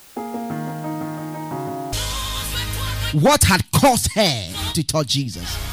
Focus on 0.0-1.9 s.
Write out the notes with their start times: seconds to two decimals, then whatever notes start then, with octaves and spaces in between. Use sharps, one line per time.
0.16 A#3 G#4
0.34 A#3
0.50 D#3
0.67 A#3
0.84 D#4
1.01 D#3
1.17 D#4
1.34 D#4
1.50 C#3 F#4
1.67 C#3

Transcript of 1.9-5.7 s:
what had caused her to touch Jesus?